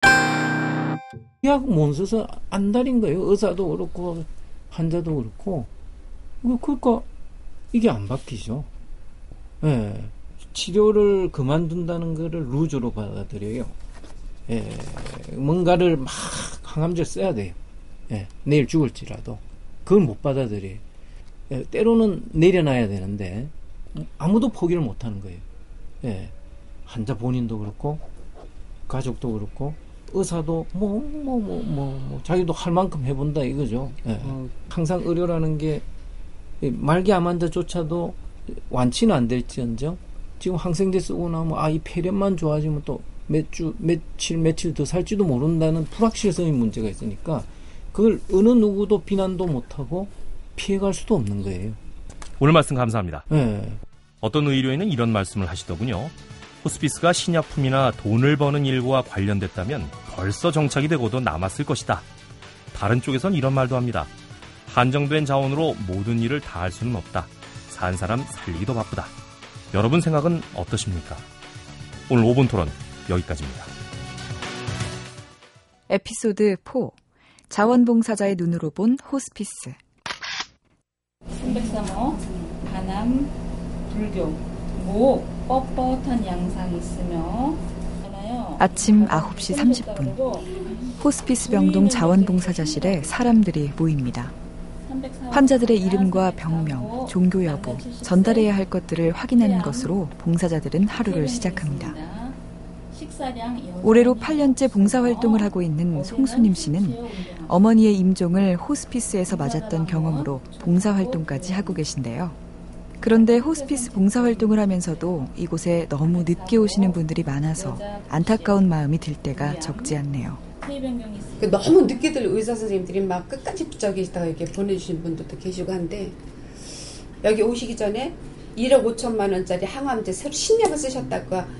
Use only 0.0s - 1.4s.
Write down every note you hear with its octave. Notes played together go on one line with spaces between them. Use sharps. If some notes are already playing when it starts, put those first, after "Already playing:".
B2 D#3 C5 G5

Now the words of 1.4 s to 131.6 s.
약못 써서 안달인 거예요. 의사도 그렇고, 환자도 그렇고. 그러니까 이게 안 바뀌죠. 예. 치료를 그만둔다는 거를 루즈로 받아들여요. 예. 뭔가를 막 항암제 써야 돼요. 예. 내일 죽을지라도. 그걸 못 받아들여요. 예. 때로는 내려놔야 되는데, 아무도 포기를 못 하는 거예요. 예. 환자 본인도 그렇고, 가족도 그렇고, 의사도 뭐, 뭐, 뭐, 뭐, 뭐 자기도 할 만큼 해본다 이거죠. 예. 항상 의료라는 게 말기 암 환자조차도 완치는 안 될지언정 지금 항생제 쓰고 나면 아, 이 폐렴만 좋아지면 또몇 주, 며칠, 며칠 더 살지도 모른다는 불확실성의 문제가 있으니까 그걸 어느 누구도 비난도 못하고 피해갈 수도 없는 거예요. 오늘 말씀 감사합니다. 네. 어떤 의료인은 이런 말씀을 하시더군요. 호스피스가 신약품이나 돈을 버는 일과 관련됐다면 벌써 정착이 되고도 남았을 것이다. 다른 쪽에선 이런 말도 합니다. 한정된 자원으로 모든 일을 다할 수는 없다. 산 사람 살리기도 바쁘다. 여러분 생각은 어떠십니까? 오늘 5분 토론 여기까지입니다. 에피소드 4 자원봉사자의 눈으로 본 호스피스 303호 간암 불교 목 뻣뻣한 양상이 있으며 아침 9시 30분 호스피스 병동 자원봉사자실에 사람들이 모입니다. 환자들의 이름과 병명, 종교 여부, 전달해야 할 것들을 확인하는 것으로 봉사자들은 하루를 시작합니다. 올해로 8년째 봉사활동을 하고 있는 송수님 씨는 어머니의 임종을 호스피스에서 맞았던 경험으로 봉사활동까지 하고 계신데요. 그런데 호스피스 봉사활동을 하면서도 이곳에 너무 늦게 오시는 분들이 많아서 안타까운 마음이 들 때가 적지 않네요. 그 너무 늦게 들 의사 선생님들이 막 끝까지 붙잡고 계시다가 이렇게 보내주신 분들도 계시고 한데 여기 오시기 전에 1억 5천만 원짜리 항암제 새로 신약을 쓰셨다가